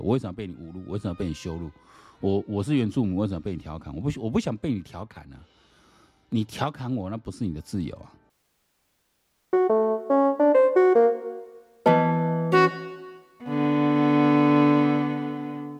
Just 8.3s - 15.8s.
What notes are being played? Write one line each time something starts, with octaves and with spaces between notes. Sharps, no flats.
F#4
A3
C#4
D4
C5
F#4
A#3
E3 B3 B4 D#5 A5
C#4 F#4
D3 B3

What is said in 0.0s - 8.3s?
我为什么被你侮辱？我为什么被你羞辱？我我是原住民，为什么被你调侃？我不我不想被你调侃啊！你调侃我，那不是你的自由啊！